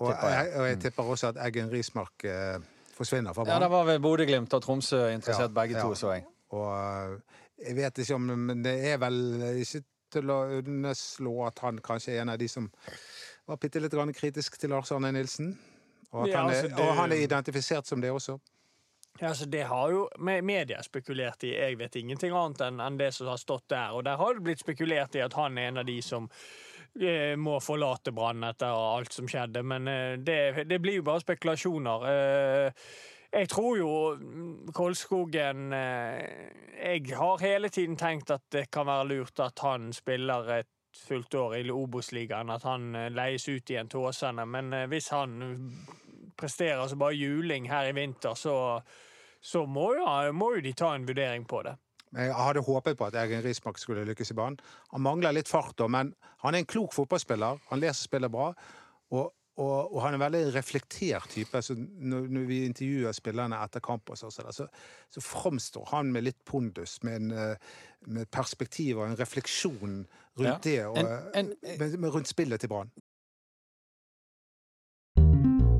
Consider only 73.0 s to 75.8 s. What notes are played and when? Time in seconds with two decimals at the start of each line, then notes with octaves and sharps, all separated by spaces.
75.17 D#2
75.33 C#3
75.44 C4
75.59 A#1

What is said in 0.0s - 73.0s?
Og jeg, og jeg tipper også at Eggen Rismark eh, forsvinner fra Ja, det var vel Bodø-Glimt og Tromsø interessert Ja, begge to, så jeg. Og eh, jeg vet ikke om Men det er vel ikke til å underslå at han kanskje er en av de som var bitte litt kritisk til Lars Arne Nilsen. Og, at Ja, han er, altså, det- og han er identifisert som det også. Ja, altså Det har jo me- media spekulert i. Jeg vet ingenting annet enn det som har stått der. Og der har det blitt spekulert i at han er en av de som må forlate Brann etter alt som skjedde. Men eh, det, det blir jo bare spekulasjoner. Eh, jeg tror jo mm, Kolskogen eh, Jeg har hele tiden tenkt at det kan være lurt at han spiller et fullt år i Obos-ligaen, at han eh, leies ut igjen til Åsane. Men eh, hvis han presterer som bare juling her i vinter, så, så må, jo, må jo de ta en vurdering på det. Jeg hadde håpet på at Egen Rismark skulle lykkes i banen. Han mangler litt fart, da, men han er en klok fotballspiller. Han leser spillet bra. Og, og, og han er en veldig reflektert type. Så når, når vi intervjuer spillerne etter kamp, og så, så, så, så framstår han med litt pondus, med, en, eh, med perspektiv og en refleksjon rundt Ja. det, og, En- en- med, med rundt spillet til Brann.